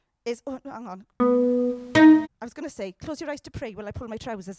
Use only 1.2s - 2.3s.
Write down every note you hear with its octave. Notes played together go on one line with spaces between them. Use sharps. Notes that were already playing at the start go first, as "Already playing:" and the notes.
Already playing: B3
D#4